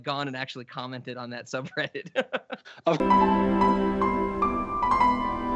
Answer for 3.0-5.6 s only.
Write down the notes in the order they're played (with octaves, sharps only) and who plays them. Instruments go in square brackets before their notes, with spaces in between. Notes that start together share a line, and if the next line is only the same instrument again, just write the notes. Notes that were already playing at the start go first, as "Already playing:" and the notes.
Already playing: [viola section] G3 C4 E4 [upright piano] C5 B5
[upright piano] B5
A5
B5
C6
D6
B5
C6
B5
[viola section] B3 E4 G4 D5